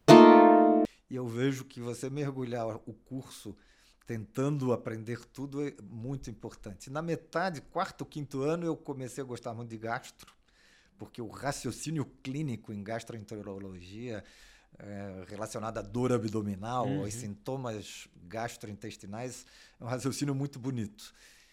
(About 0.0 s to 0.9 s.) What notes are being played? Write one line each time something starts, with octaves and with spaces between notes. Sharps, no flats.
A3 A#3 D#4 F4